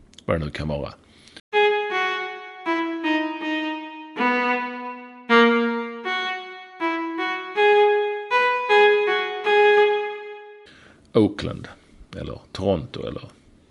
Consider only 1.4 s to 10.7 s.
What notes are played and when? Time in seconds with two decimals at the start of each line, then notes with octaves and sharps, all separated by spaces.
1.53 G#4
1.91 F#4
2.65 E4
3.03 D#4
3.42 D#4
4.17 B3
5.29 A#3
6.05 F#4
6.80 E4
7.19 F#4
7.56 G#4
8.31 B4
8.69 G#4
9.07 F#4
9.45 G#4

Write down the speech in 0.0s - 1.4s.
vad det nu kan vara,